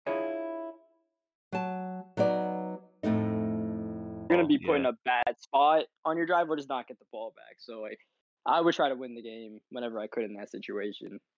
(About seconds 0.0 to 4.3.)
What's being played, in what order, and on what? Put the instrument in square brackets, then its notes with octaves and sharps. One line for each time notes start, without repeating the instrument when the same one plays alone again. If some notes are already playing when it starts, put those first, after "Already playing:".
[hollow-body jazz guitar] D4 E4 F4 G#4 C#5 D#5
[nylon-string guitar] F#3 A5
F#3 B3 D#4 D5
F2 A2 A3 D#4